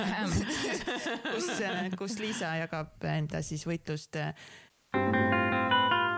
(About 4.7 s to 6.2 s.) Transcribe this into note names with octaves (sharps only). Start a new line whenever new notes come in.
G2 C4
A2
C4
G2
F4
C4
B4
F4